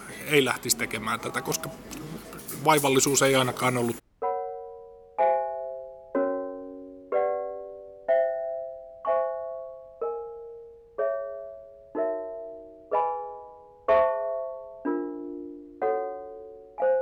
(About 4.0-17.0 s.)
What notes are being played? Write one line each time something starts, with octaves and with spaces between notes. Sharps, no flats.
A#4 C#5 F#5 B5
G4 C5 E5 G#5
C#4 F#4 A#4 C#5
G4 B4 D5 F#5
C5 E5 G5
C5 E5 G#5 C#6
A#4 D#5 G#5
G#4 C#5 E5
D#4 F#4 A#4 C#5 E5
G#4 B4 D#5 G#5 B5
G#4 C5 E5 A5 C#6
D4 F4 A#4
F#4 A4 C#5 F#5
C5 F5 G#5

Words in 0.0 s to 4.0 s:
ei lähtisi tekemään tätä, koska vaivallisuus ei ainakaan ollut